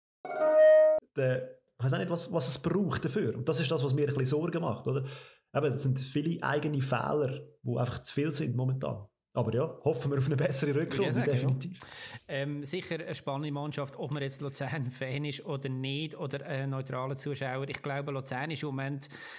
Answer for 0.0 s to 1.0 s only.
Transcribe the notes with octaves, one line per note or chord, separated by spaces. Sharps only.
F#5
F5
F#5
D#4